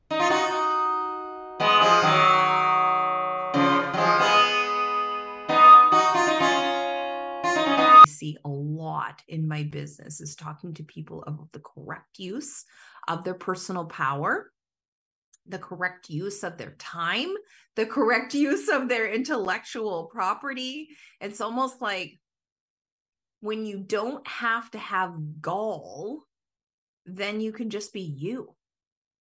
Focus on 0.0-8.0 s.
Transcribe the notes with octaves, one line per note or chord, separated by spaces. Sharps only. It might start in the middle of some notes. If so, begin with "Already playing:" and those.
D#4
F4
D#4 F#4
G#3 B3
F3 G#3
D#3 F#3
C#3 F3
F#3
F3 G#3
G#3 B3
B3 D#4
D#4 F#4
F4
D#4
C#4 F4
F4
D#4
C#4
B3 D#4